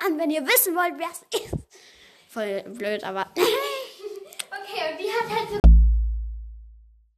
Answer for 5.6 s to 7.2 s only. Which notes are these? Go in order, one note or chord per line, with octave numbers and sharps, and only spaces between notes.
A1